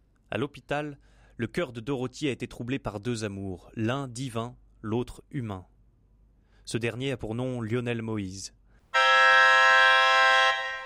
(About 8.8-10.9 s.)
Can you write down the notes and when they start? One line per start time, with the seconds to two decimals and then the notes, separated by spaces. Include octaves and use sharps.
8.94 C5 E5 G5 A#5 G#6